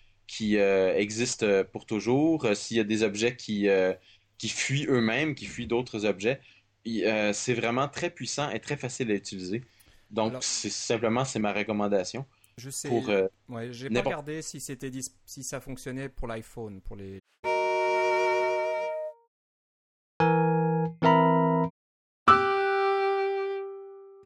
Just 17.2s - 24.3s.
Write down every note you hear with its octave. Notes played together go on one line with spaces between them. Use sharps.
F#4 A#4 D#5
E3 A#4 G#5
E3 C4 A#4 E5 A#5 B5
G4 D6 E6 F#6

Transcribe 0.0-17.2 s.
qui euh, existent euh, pour toujours, s'il y a des objets qui euh, qui fuient eux-mêmes, qui fuient d'autres objets. C'est vraiment très puissant et très facile à utiliser. Donc Alors- c'est simplement c'est ma recommandation Je sais. euh, Ouais, j'ai pas regardé si c'était dis- si ça fonctionnait pour l'iPhone, pour les,